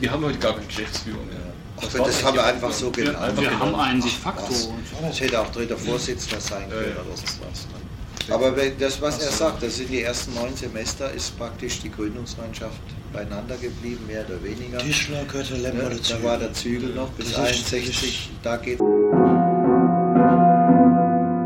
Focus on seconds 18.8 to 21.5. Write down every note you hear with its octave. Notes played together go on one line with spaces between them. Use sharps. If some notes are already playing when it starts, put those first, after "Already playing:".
Already playing: G#3 D#4 F#4
F3 B3 F#4
F3 B3 F#4
F3 B3 F4 B4
F3 B3 F4 B4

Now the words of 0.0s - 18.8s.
Wir haben heute gar keine Geschäftsführung mehr. Ach, das eigentlich haben wir einfach so genannt. einfach wir haben einen de facto. was? Das hätte auch dritter Vorsitzender sein Ja, können ja. oder sonst was. Ne? Aber das, was er sagt, das sind die ersten neun Semester, ist praktisch die Gründungsmannschaft beieinander geblieben, mehr oder weniger. Tischler, Götte, Lemmer, Ne, da war der Zügel noch bis Das ist- 61, da geht